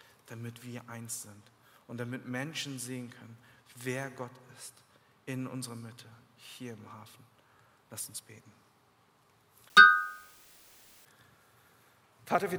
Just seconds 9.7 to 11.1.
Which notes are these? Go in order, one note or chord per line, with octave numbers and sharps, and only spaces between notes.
D#6 F#6 G6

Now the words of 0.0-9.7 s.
damit wir eins sind und damit Menschen sehen können, wer Gott ist in unserer Mitte, hier im Hafen. Lass uns beten.